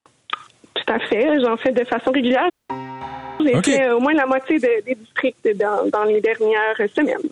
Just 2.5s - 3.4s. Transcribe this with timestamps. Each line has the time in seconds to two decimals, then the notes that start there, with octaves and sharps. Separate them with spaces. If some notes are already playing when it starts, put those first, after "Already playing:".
2.70 C3 A#5
3.01 D2